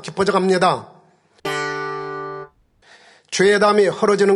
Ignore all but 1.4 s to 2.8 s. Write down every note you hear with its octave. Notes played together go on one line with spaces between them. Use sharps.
D3 G4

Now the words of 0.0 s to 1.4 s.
깊어져 갑니다.